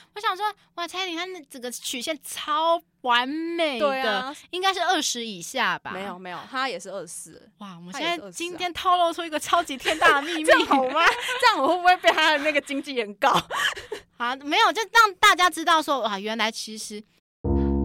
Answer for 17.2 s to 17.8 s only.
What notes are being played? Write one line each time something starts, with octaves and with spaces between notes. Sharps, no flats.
C#2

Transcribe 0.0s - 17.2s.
我想说，哇，蔡依林她那整个曲线超完美的，对啊，应该是二十以下吧？没有没有，她也是二四。哇，我们她也是24现在今天透露出一个超级天大的秘密，这好吗？这样我会不会被她的那个经纪人告？啊，没有，就让大家知道说，哇，原来其实。